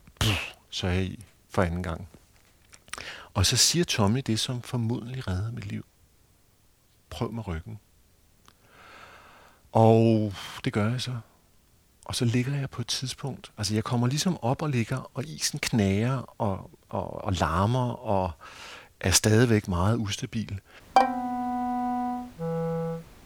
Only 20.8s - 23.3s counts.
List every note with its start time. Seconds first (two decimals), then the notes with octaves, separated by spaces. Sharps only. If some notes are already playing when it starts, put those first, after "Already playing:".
20.96 B3 C4 G5
22.38 E3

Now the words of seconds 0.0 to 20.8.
så er jeg i for anden gang. Og så siger Tommy det, som formodentlig redder mit liv. Prøv med ryggen. Og det gør jeg så. Og så ligger jeg på et tidspunkt, altså jeg kommer ligesom op og ligger, og isen knager og, og, og larmer, og er stadigvæk meget ustabil,